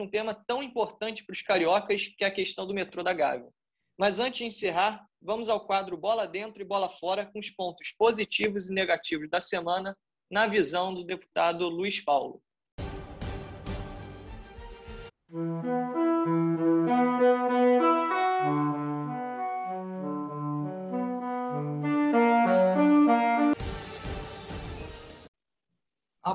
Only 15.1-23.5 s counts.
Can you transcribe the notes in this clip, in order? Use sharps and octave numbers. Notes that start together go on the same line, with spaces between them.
E3
B3
E4
E3
E3
B3
B3
B3
E4
F#4
D3
D3
B3
F#4
F#3
D3
D3
F#3
B3
B3
D3
D4
A#3
F#3
D4
A#3
D4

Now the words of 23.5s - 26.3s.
A